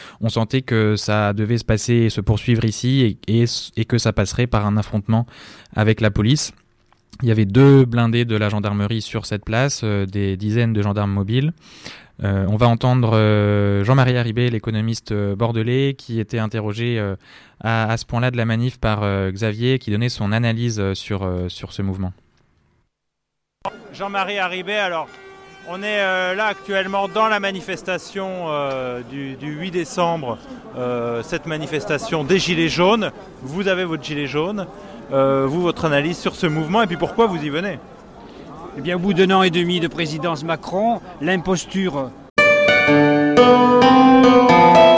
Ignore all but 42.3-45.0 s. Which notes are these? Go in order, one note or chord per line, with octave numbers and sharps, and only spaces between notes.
D5
F#5
D3
B3
C4
B3
F3
E5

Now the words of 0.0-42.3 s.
On sentait que ça devait se passer et se poursuivre ici et, et que ça passerait par un affrontement avec la police. Il y avait deux blindés de la gendarmerie sur cette place, des dizaines de gendarmes mobiles. Euh, on va entendre euh, Jean-Marie Haribé, l'économiste euh, bordelais, qui était interrogé à, ce point-là de la manif par Xavier, qui donnait son analyse sur, ce mouvement. Jean-Marie Haribé, alors on est là actuellement dans la manifestation du, 8 décembre, cette manifestation des Gilets jaunes. Vous avez votre gilet jaune, vous votre analyse sur ce mouvement et puis pourquoi vous y venez? Eh bien, au bout d'un an et demi de présidence Macron, l'imposture